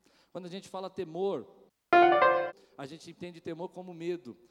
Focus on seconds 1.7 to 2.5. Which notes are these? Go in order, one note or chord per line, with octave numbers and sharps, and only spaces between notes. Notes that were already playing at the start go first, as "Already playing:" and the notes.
F4
F#5
D5
C5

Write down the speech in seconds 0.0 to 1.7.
Quando a gente fala temor,